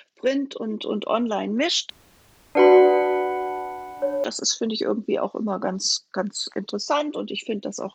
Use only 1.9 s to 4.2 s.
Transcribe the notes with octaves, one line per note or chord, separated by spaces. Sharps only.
D4 F#4 B4 D5 F#5 B5
C#5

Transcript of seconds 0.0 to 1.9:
Print und, und Online mischt.